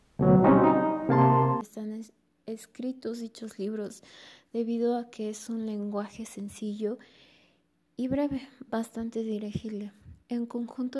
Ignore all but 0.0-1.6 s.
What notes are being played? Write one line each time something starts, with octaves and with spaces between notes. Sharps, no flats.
D2 B2 F#3
G3 C4 C#4 D#4 F#4
D#4
C3 A#3 A5 C6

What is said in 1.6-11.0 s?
están escritos dichos libros, debido a que es un lenguaje sencillo y breve, bastante dirigible. En conjunto